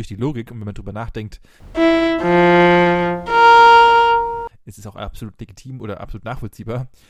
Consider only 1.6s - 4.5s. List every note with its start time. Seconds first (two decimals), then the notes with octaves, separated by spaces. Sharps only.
1.77 E4
2.22 F3
3.30 A#4